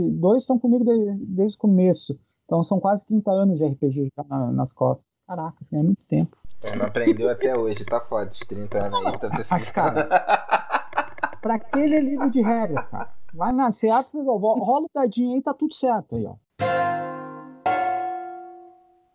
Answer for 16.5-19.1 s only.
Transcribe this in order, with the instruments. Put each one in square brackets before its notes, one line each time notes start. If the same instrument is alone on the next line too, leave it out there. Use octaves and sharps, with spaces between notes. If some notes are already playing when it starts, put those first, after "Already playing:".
[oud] D#3 C4 F4
[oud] F4 C#5 [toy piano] F#5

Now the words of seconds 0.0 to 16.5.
Dois estão comigo desde, desde o começo. Então são quase 30 anos de RPG na, nas costas. Caraca, assim, é muito tempo. É, não aprendeu até hoje, tá foda esses 30 anos aí, tá precisando. cara, pra aquele livro de regras, cara. Vai na, você abre, rola o dadinho aí, tá tudo certo aí, ó.